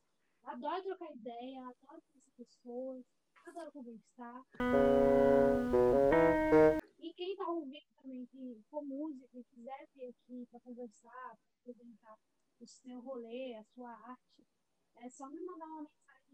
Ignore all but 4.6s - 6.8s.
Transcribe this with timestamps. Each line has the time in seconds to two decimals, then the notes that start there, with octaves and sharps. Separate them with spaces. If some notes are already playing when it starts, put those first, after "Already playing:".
Already playing: B3
4.73 C#3
5.73 B2
5.92 C#3
6.12 E3 D#4
6.52 D#3